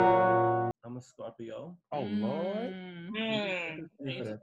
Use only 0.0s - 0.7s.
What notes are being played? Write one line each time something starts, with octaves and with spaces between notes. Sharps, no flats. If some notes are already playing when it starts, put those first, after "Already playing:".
Already playing: A#2 F#3 C#4 F#4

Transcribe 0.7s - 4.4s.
I'm a Scorpio. Oh Lord. Mm. Mm. Thank you for that.